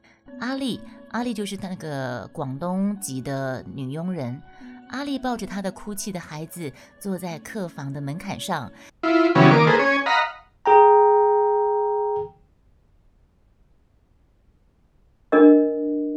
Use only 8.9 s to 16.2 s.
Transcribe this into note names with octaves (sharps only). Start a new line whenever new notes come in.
E4 F4
C#3 E3 F#3 G3 B3 C#4
D#3 A#3 D6
A#3 G#4 A4 B4 C5
C#4 C#5 G#5
D#5 F5 F#5 A#5 B5
G#4 G5 A#5
D4 A#4 D#5